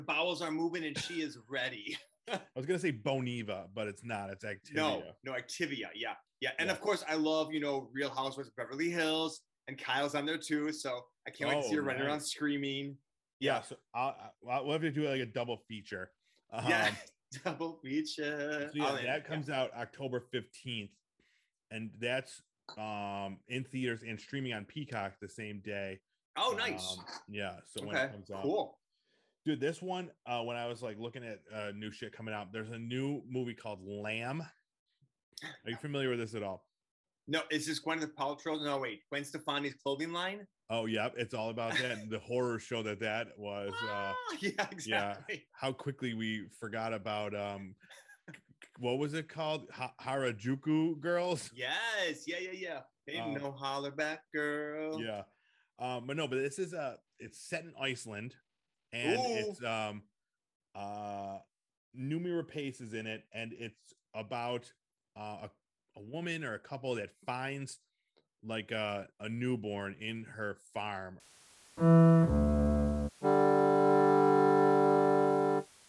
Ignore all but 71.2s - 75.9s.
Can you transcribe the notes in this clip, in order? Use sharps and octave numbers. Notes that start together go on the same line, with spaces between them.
E3
D2
D3 G3